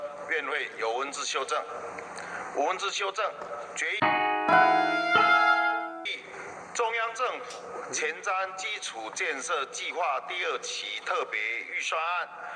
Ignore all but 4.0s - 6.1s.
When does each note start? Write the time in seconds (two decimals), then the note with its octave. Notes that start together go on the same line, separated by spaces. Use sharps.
4.02 D#4 F#4 G#4
4.48 E4 F5 F#5
5.15 A4 G#5 E6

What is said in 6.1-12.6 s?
中央政府前瞻基础建设计划第二期特别预算案。”